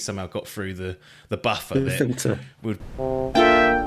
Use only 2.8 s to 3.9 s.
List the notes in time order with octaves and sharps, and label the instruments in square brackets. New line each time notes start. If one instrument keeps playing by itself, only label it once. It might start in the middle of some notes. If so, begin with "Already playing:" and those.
[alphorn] C3
[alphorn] A#3 [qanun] D4 F4 A4 [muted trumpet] E5 [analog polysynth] G5